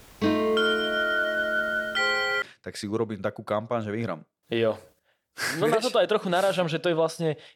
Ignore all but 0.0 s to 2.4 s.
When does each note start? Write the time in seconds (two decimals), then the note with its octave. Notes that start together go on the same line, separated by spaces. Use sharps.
0.21 A3 D#4 F4
0.57 D#5 F6 F#6
1.95 G#4 C5 G5 F6 B6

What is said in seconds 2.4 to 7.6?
tak si urobím takú kampaň, že vyhrám. Jo. No na toto aj trochu narážam, že to je vlastne,